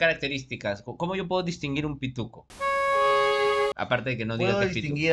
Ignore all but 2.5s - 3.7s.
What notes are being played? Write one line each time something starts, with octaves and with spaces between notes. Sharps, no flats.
C#5
G#4